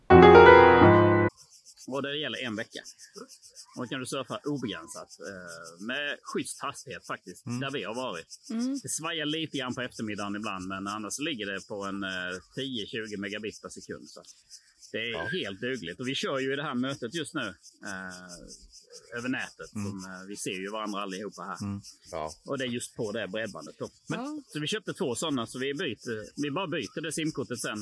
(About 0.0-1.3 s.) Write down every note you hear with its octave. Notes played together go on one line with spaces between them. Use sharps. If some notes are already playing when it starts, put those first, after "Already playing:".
F2 F3 F#4
G#4
A#4
B4
G#2 F3